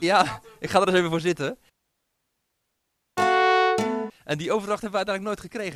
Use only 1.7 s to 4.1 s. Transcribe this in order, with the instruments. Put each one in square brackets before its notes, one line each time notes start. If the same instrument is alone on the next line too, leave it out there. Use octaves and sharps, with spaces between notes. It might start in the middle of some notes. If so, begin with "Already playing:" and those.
[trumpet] F#4 [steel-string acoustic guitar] A4 F5 F#5
[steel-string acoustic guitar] A3 B3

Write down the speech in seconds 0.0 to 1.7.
ja, ik ga er eens even voor zitten.